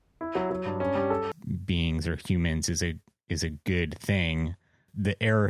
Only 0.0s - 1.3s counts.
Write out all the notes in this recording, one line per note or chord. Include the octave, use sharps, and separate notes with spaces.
E4
F#3
F#3
G2
C#4
G3
A4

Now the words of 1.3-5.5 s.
beings or humans is a is a good thing the error